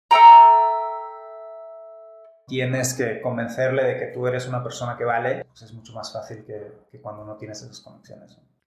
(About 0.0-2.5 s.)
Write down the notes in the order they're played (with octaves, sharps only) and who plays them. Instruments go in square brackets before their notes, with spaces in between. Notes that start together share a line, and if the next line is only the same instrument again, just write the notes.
[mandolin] A4 E5 G5 A#5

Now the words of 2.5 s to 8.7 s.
tienes que convencerle de que tú eres una persona que vale, pues es mucho más fácil que, que cuando no tienes esas conexiones.